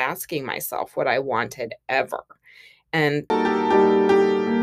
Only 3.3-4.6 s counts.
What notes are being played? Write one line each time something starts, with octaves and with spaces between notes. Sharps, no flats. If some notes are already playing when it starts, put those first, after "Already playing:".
Already playing: G3 A#3 D#4 F#4 A4 A#4
G4
G3 A#3 D#4 F#4 G4
G4
G3 A#3